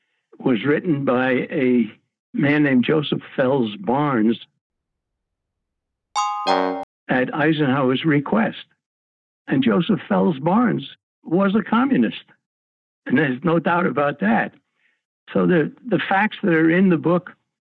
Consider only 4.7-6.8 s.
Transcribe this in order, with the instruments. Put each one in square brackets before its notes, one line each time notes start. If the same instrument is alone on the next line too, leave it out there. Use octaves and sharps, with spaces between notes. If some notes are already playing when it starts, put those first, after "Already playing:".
[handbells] G#5 C6 D#6
[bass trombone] F#2 [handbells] D5 G5 A#5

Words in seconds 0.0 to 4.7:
was written by a man named Joseph Fels Barnes,